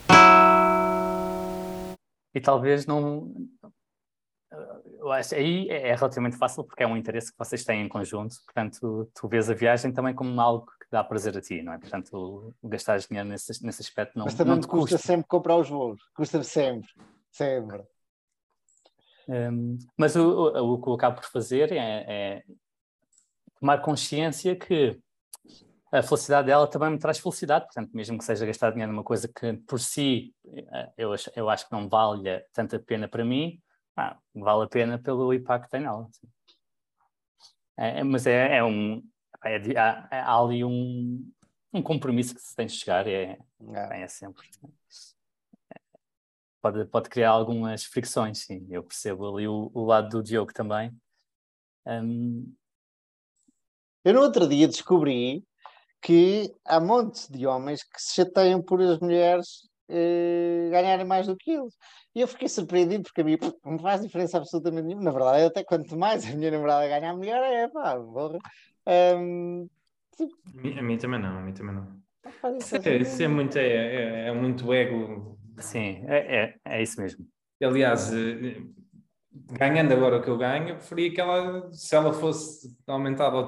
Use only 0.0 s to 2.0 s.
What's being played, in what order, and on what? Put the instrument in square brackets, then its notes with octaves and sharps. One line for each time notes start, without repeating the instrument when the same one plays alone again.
[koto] F#3 E4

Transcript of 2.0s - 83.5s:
e talvez não. Eu acho aí é, é relativamente fácil porque é um interesse que vocês têm em conjunto, portanto, tu vês a viagem também como algo que dá prazer a ti, não é? Portanto, gastar dinheiro nesse, nesse aspecto não. Mas também não te custa, custa sempre comprar os voos, custa sempre, sempre. Um, mas o, o, o, que eu acabo por fazer é, é, tomar consciência que a felicidade dela também me traz felicidade, portanto, mesmo que seja gastar dinheiro numa coisa que por si eh, eu, eu acho que não vale tanto a pena para mim, ah, vale a pena pelo impacto que tem nela. É, mas é, é um. É, há, há, ali um, um compromisso que se tem de chegar, é, é. é sempre pode, pode criar algumas fricções, sim. Eu percebo ali o, o lado do Diogo também. Um... Eu no outro dia descobri que há montes de homens que se chateiam por as mulheres eh, ganharem mais do que eles. E eu fiquei surpreendido porque a mim não faz diferença absolutamente nenhuma. Na verdade, até quanto mais a minha namorada ganhar melhor é pá, porra. Um, tipo... a, mim, também não, a mim também não. Isso é, isso é muito, é, é, é muito ego Sim, é, é, é isso mesmo. Aliás, eh, ganhando agora o que eu ganho, eu preferia que ela, se ela fosse aumentada ao